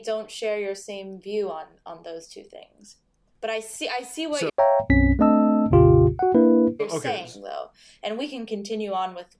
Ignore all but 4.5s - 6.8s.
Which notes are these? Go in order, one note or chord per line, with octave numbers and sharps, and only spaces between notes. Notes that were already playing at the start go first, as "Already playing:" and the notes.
C#5 E5 F5 G5 A#5
B1 F#2 C4 C#4 B6
A3 C4 D4 D#5 A5 E6
B1 F2 A#2 C#3 F4 G4
F#4 F#5
A#3 D4 E4 B4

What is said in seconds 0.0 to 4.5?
don't share your same view on on those two things. But I see I see what So,